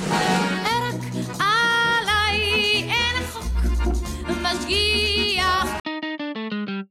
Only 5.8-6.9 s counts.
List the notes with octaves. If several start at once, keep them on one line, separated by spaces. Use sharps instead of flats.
D#4
D#4
D4
A3
G#3
G3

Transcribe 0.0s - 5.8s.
רק משגיח,